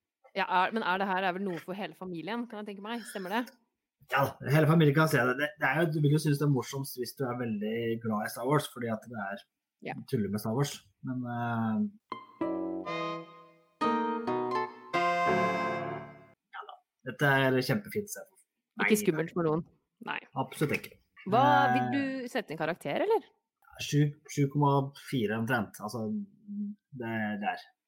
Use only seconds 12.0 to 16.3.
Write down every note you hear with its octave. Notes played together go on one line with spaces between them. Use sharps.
C6
F#2 E4 D5 D#5
E3 D#5 F5 C6
A3 A#3 D#4 D#5 G5
B2 D#4
A4 C6
F3 F4 C5
A1 D2 F#3